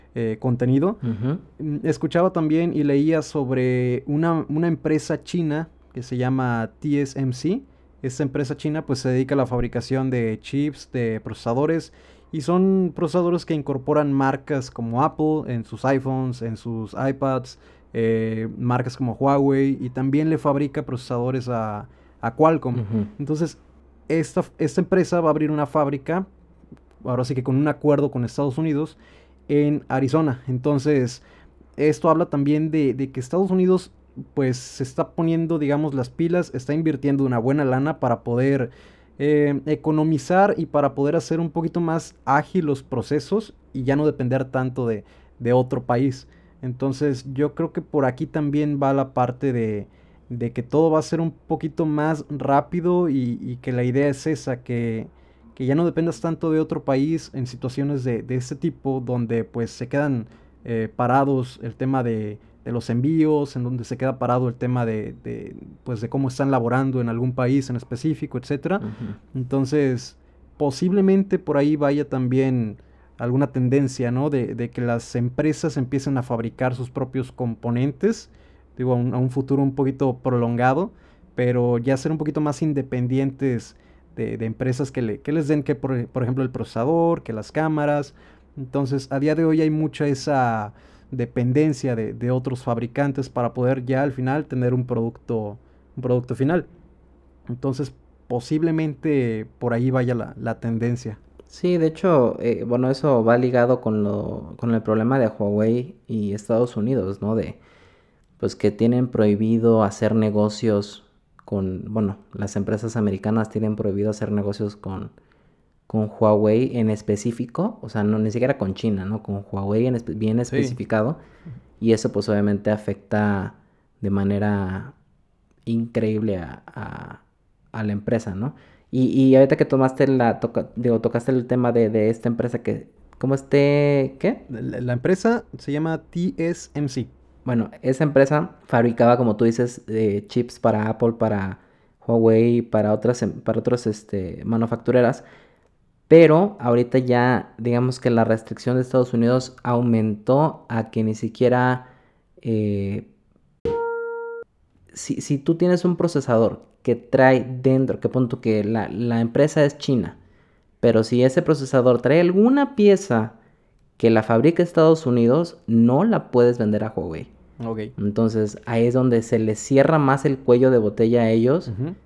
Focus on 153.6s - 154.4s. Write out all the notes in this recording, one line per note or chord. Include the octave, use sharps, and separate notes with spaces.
A#4